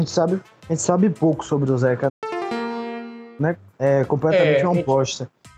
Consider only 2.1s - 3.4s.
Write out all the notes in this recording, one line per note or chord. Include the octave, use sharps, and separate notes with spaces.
A4
F4
G4
A#3